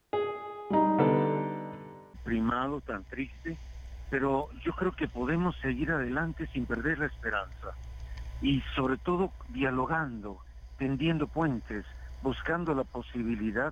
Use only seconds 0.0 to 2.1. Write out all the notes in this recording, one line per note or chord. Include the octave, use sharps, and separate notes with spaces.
G#4
G3 D#4
D3 B3 A4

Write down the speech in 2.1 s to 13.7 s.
primado tan triste, pero yo creo que podemos seguir adelante sin perder la esperanza y sobre todo dialogando, tendiendo puentes, buscando la posibilidad